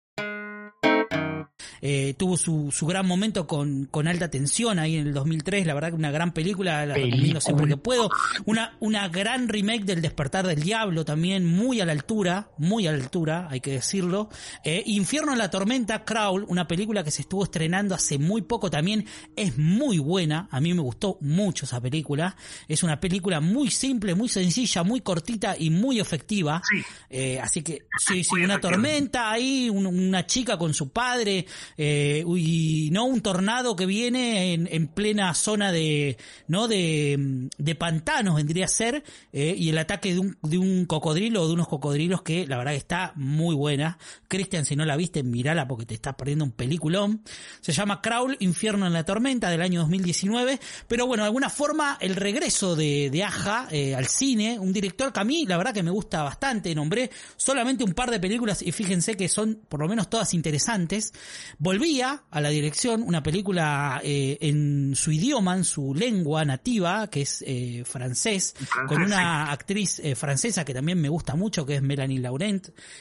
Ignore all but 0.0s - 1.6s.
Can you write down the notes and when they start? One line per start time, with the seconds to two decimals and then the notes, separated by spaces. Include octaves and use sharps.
0.18 G#3
0.83 A3 C4 D#4
1.11 F#2 D#3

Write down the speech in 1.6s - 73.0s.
Eh, tuvo su, su gran momento con, con alta tensión ahí en el 2003. La verdad que una gran película, la recomiendo siempre que puedo. Una, una gran remake del Despertar del Diablo también, muy a la altura, muy a la altura, hay que decirlo. Eh, Infierno en la Tormenta, Crawl, una película que se estuvo estrenando hace muy poco también, es muy buena, a mí me gustó mucho esa película. Es una película muy simple, muy sencilla, muy cortita y muy efectiva. Sí. Eh, así que, sí, sí, Muy una tormenta ahí, un- una chica con su padre, eh, y no un tornado que viene en, en plena zona de, no, de, de pantanos vendría a ser, eh, y el ataque de un, de un cocodrilo o de unos cocodrilos que la verdad que está muy buena. Cristian, si no la viste, mirala porque te estás perdiendo un peliculón. Se llama Crawl, Infierno en la Tormenta del año 2019, pero bueno, de alguna forma el regreso de, de Aja eh, al cine, un director que a mí la verdad que me gusta bastante, nombré solamente un par de películas y fíjense que son por lo menos todas interesantes. Volvía a la dirección una película eh, en su idioma, en su lengua nativa, que es eh, francés, con una actriz francesa que también me gusta mucho, que es Melanie Laurent,